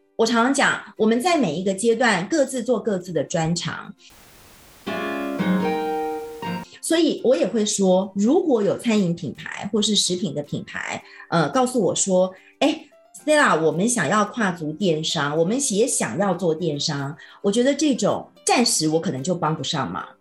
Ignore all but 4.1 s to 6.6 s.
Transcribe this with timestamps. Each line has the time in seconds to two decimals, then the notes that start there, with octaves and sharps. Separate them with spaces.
4.86 G#3 C#4 F4 D5 E5
5.39 F#3 G#3 C4 D#4
5.60 D#4 A#4 G5
6.42 D#2 F3 A#5